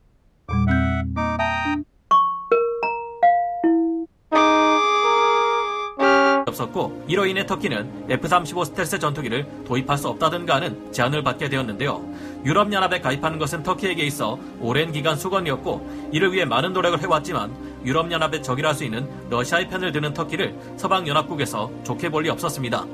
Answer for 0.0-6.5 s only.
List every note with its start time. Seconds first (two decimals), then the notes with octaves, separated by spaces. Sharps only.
0.49 E2 A#2 G3 D6
0.67 E2 C4 E5 F#5 G6
1.16 A#3 D#4 D6
1.39 E5 G5 A5 A#5 D#6
1.65 D4
2.11 C#6
2.52 A#4
2.83 A#5
3.23 F5
3.64 E4
4.33 D#4 G#4 D6
5.05 A#4
5.99 C#4 G4 F6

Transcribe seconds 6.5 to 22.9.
없었고 이로 인해 터키는 F-35 스텔스 전투기를 도입할 수 없다든가 하는 제한을 받게 되었는데요. 유럽연합에 가입하는 것은 터키에게 있어 오랜 기간 숙원이었고 이를 위해 많은 노력을 해왔지만 유럽연합의 적이라 할 수 있는 러시아의 편을 드는 터키를 서방연합국에서 좋게 볼 리 없었습니다.